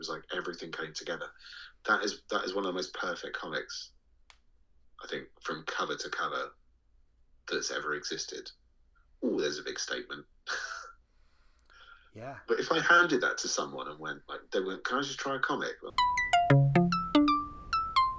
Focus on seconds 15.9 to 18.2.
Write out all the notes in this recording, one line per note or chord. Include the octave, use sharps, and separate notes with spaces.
B5
B6
F5
C#3
F3
E6
D4
D6
E6
C6